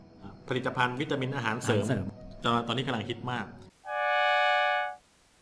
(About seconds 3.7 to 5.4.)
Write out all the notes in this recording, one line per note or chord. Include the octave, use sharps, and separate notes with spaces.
D5 F#5 G#5